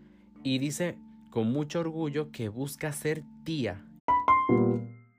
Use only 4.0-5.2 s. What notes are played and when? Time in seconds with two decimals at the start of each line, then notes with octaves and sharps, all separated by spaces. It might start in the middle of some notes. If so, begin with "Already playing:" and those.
4.08 B5
4.28 C6
4.49 A#2 G3 B3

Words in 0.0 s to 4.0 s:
Y dice con mucho orgullo que busca ser tía